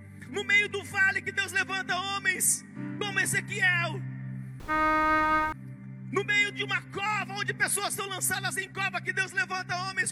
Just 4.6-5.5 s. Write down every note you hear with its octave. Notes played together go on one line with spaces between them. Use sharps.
D#4